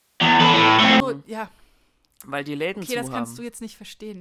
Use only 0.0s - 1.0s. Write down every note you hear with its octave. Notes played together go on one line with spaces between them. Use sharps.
E2
A4 B4
A2
A3 C4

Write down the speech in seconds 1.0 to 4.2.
Ach so, ja. Weil die Läden okay, zu das kannst du jetzt nicht verstehen.